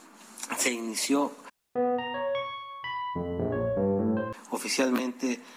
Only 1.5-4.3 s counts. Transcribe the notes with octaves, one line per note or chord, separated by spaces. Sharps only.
B3
A#5
C#5
C#6
B5
F2
A#1
C#5
G2
A2
C5